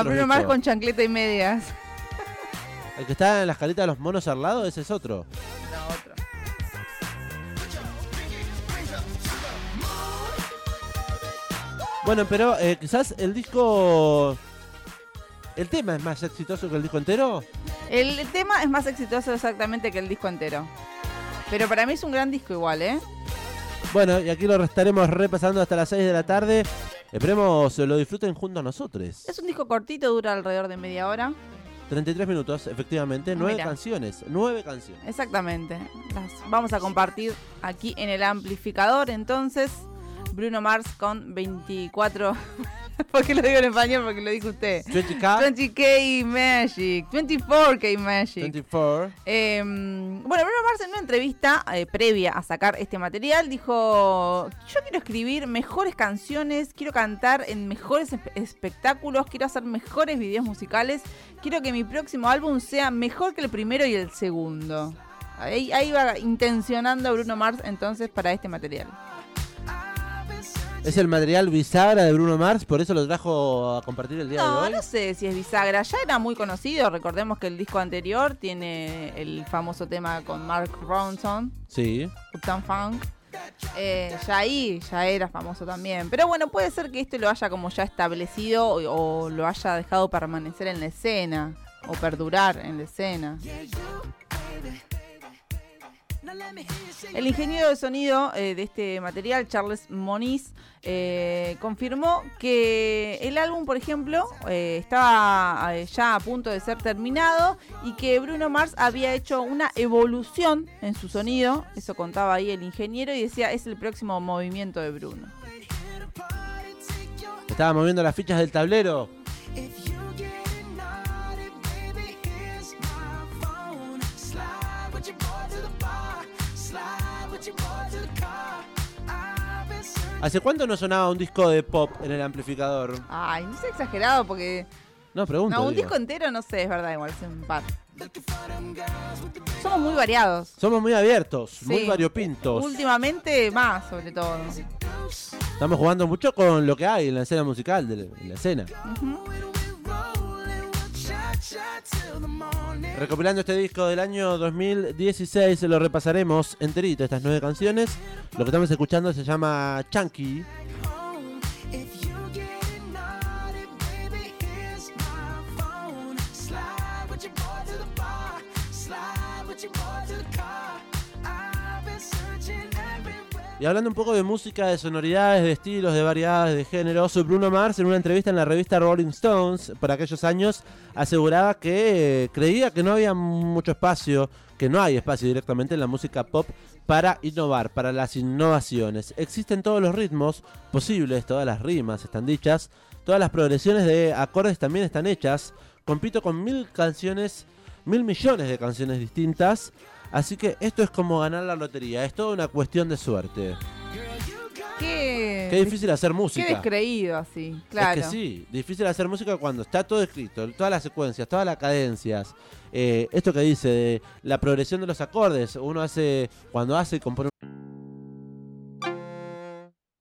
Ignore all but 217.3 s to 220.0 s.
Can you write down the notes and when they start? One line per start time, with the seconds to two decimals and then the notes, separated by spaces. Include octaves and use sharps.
217.43 C#2
218.82 F3 F4 G5 D6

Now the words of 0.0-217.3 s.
Bruno Mars con chancleta y medias. El que está en la escalita de los monos al lado, ese es otro. No, Bueno, pero eh, quizás el disco. El tema es más exitoso que el disco entero. El tema es más exitoso exactamente que el disco entero. Pero para mí es un gran disco igual, ¿eh? Bueno, y aquí lo estaremos repasando hasta las 6 de la tarde. Esperemos lo disfruten junto a nosotros. Es un disco cortito, dura alrededor de media hora. 33 minutos, efectivamente. Nueve Mira. canciones. Nueve canciones. Exactamente. Las vamos a compartir aquí en el amplificador. Entonces, Bruno Mars con 24. ¿Por qué lo digo en español? Porque lo dijo usted. 20K. 20K Magic. 24K Magic. 24. Eh, bueno, Bruno Mars en una entrevista eh, previa a sacar este material dijo, yo quiero escribir mejores canciones, quiero cantar en mejores espe- espectáculos, quiero hacer mejores videos musicales, quiero que mi próximo álbum sea mejor que el primero y el segundo. Ahí, ahí va intencionando Bruno Mars entonces para este material. Es el material bisagra de Bruno Mars, por eso lo trajo a compartir el día de No, hoy. no sé si es bisagra. Ya era muy conocido. Recordemos que el disco anterior tiene el famoso tema con Mark Ronson, Sí. Uptown Funk. Eh, ya ahí ya era famoso también. Pero bueno, puede ser que este lo haya como ya establecido o, o lo haya dejado permanecer en la escena o perdurar en la escena. El ingeniero de sonido eh, de este material, Charles Moniz, eh, confirmó que el álbum, por ejemplo, eh, estaba ya a punto de ser terminado y que Bruno Mars había hecho una evolución en su sonido. Eso contaba ahí el ingeniero y decía, es el próximo movimiento de Bruno. Estaba moviendo las fichas del tablero. ¿Hace cuánto no sonaba un disco de pop en el amplificador? Ay, no sé exagerado porque. No, pregunto. No, un digo. disco entero no sé, es verdad, igual, es un par. Somos muy variados. Somos muy abiertos, muy Sí. variopintos. Últimamente más, sobre todo. Estamos jugando mucho con lo que hay en la escena musical, de la, en la escena. We Recopilando este disco del año 2016, lo repasaremos enterito, estas nueve canciones. Lo que estamos escuchando se llama Chunky. Y hablando un poco de música, de sonoridades, de estilos, de variedades, de géneros, Bruno Mars en una entrevista en la revista Rolling Stones por aquellos años aseguraba que eh, creía que no había mucho espacio, que no hay espacio directamente en la música pop para innovar, para las innovaciones. Existen todos los ritmos posibles, todas las rimas están dichas, todas las progresiones de acordes también están hechas. Compito con mil canciones, mil millones de canciones distintas. Así que esto es como ganar la lotería, es toda una cuestión de suerte. Qué, Qué difícil hacer qué música. descreído así, claro. Es que sí, difícil hacer música cuando está todo escrito, todas las secuencias, todas las cadencias. Eh, esto que dice de la progresión de los acordes, uno hace, cuando hace y compone